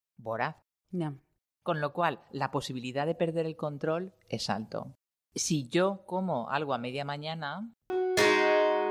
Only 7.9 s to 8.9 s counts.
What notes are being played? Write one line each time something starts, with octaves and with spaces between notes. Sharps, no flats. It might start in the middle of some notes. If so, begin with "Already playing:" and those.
Already playing: F#4
G#3 D#4 F#4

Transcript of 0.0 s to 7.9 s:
voraz, Ya. Con lo cual la posibilidad de perder el control es alto. Si yo como algo a media mañana,